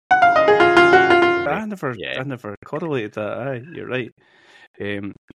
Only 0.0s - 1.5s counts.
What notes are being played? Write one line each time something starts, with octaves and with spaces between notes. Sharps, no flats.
F#5
F5
D#5
G#4
F4
F4
F#4
F4
F4